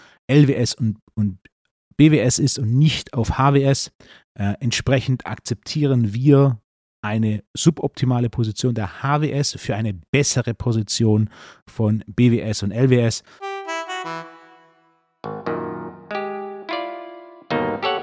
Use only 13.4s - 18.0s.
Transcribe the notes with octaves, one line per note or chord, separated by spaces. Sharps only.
G4
E4
F#4
E3
G#1
F#2 A#2 D#3
G#3 G4
E4 F4 D5
G1 D#2 B2 A#3 D#4
G4 A4 C#5 F#5